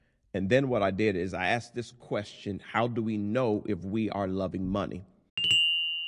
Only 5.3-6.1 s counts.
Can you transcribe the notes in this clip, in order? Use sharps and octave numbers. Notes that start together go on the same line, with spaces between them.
F7
F#7
F7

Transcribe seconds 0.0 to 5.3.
And then what I did is I asked this question How do we know if we are loving money?